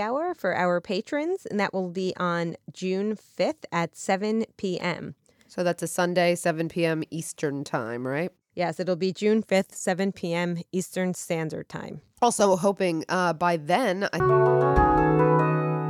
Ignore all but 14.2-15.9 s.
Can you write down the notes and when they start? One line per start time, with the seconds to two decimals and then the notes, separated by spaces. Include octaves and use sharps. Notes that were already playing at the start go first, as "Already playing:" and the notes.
Already playing: C#3 F#4
14.29 A3
14.46 B3
14.61 C#4
14.76 D#3 G#4
14.97 A4
15.19 B4
15.39 D#5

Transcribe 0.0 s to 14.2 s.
hour for our patrons, and that will be on June 5th at 7 p.m. So, that's a Sunday, 7 p.m. Eastern Time, right? Yes, it'll be June 5th, 7 p.m. Eastern Standard Time. Also, hoping uh, by then, I